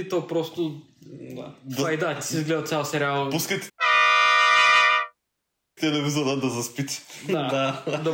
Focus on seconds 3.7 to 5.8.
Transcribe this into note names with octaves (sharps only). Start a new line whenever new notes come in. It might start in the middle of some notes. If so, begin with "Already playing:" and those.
B4 D#5 F5 D6